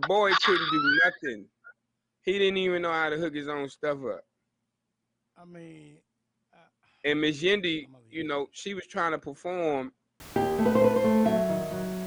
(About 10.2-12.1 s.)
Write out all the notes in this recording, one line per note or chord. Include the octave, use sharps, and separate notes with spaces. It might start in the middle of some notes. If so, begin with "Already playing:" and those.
D#2 G4
A3
B4
C5
A3 B4
C5
A3
F#3 E5
D#3
F#3